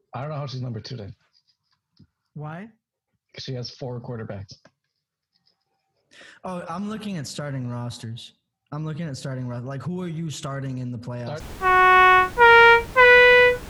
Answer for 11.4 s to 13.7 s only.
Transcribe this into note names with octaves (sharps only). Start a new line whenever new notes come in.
F#4
A#4
B4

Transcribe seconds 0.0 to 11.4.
I don't know how she's number two then. Why? 'Cause She has four quarterbacks. Oh, I'm looking at starting rosters. I'm looking at starting ro- like who are you starting in the playoffs?